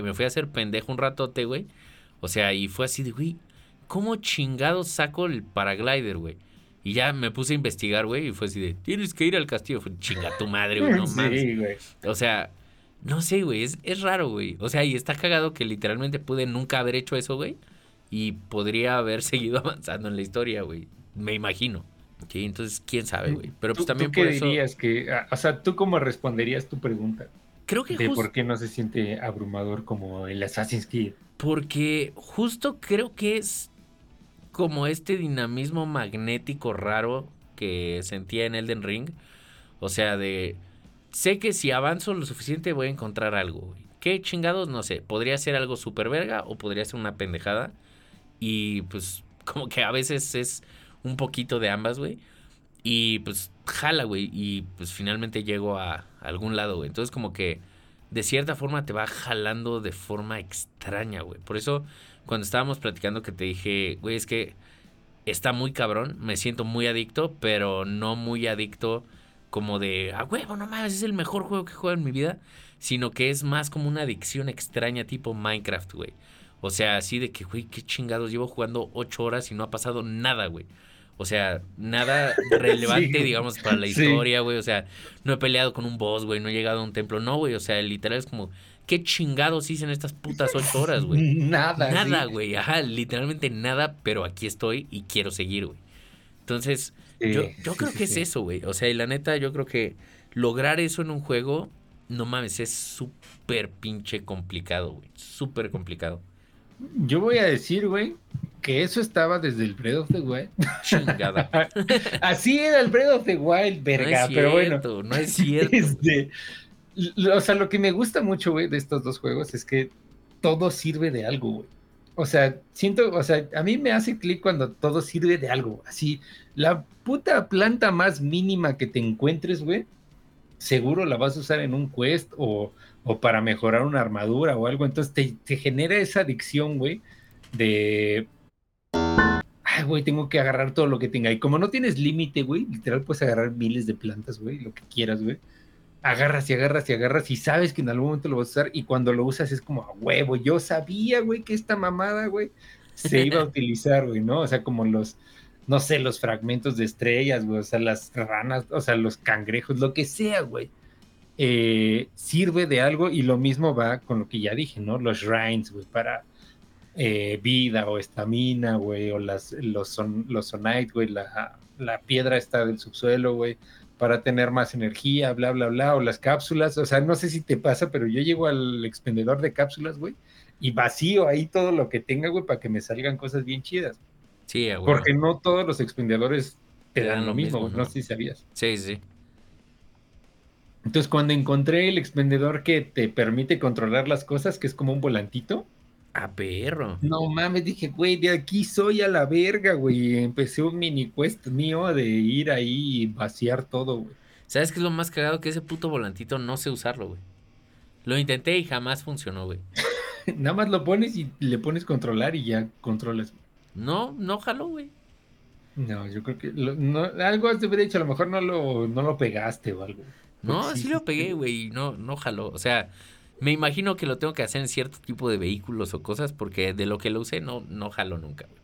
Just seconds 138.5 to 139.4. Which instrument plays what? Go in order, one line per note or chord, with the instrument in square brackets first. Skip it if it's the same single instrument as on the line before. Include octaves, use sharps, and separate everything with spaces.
[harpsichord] E2
[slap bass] A3 [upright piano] C6 F#6 A6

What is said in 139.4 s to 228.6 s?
ay, güey, tengo que agarrar todo lo que tenga. Y como no tienes límite, güey, literal puedes agarrar miles de plantas, güey, lo que quieras, güey. Agarras y agarras y agarras y sabes que en algún momento lo vas a usar y cuando lo usas es como a huevo. Yo sabía, güey, que esta mamada, güey, se iba a utilizar, güey, ¿no? O sea, como los, no sé, los fragmentos de estrellas, güey, o sea, las ranas, o sea, los cangrejos, lo que sea, güey eh, sirve de algo y lo mismo va con lo que ya dije, ¿no? Los shrines, güey, para eh, vida o estamina, güey, o las, los, son, los sonite, güey, la, la piedra está del subsuelo, güey, para tener más energía, bla, bla, bla, o las cápsulas, o sea, no sé si te pasa, pero yo llego al expendedor de cápsulas, güey, y vacío ahí todo lo que tenga, güey, para que me salgan cosas bien chidas. Sí, güey. Porque no todos los expendedores te dan lo mismo, ¿no? no sé si sabías. Sí, sí. Entonces, cuando encontré el expendedor que te permite controlar las cosas, que es como un volantito. A perro. No mames, dije, güey, de aquí soy a la verga, güey. Empecé un mini quest mío de ir ahí y vaciar todo, güey. ¿Sabes qué es lo más cagado? Que ese puto volantito no sé usarlo, güey. Lo intenté y jamás funcionó, güey. Nada más lo pones y le pones controlar y ya controlas. No, no jaló, güey. No, yo creo que no, algo has de haber dicho, a lo mejor no lo, no lo pegaste o algo. No, sí, lo pegué, güey, no, no jaló. O sea, me imagino que lo tengo que hacer en cierto tipo de vehículos o cosas, porque de lo que lo usé no, no jaló nunca, güey.